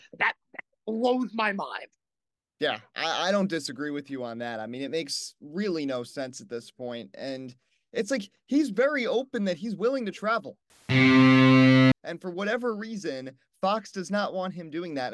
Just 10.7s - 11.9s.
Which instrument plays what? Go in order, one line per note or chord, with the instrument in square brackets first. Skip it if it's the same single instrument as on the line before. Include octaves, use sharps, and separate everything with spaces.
[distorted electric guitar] C3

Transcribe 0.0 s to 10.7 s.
That, that blows my mind. Yeah, I, I don't disagree with you on that. I mean, it makes really no sense at this point. And it's like he's very open that he's willing to travel.